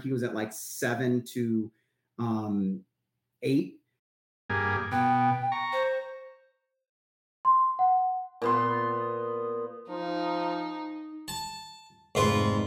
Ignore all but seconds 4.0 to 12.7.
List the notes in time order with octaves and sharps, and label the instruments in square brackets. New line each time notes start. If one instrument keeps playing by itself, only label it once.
[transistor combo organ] G2 A#3 G#4
[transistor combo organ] B2 [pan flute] G5
[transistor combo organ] A#5 C#6
[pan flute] C5
[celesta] C6
F#5
[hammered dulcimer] A#2 B3 C6
[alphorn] F3 [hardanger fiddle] D#4
[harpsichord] A5
[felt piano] F1 C4 B4 [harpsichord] G#2 F4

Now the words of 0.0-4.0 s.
He was at like seven to um, eight.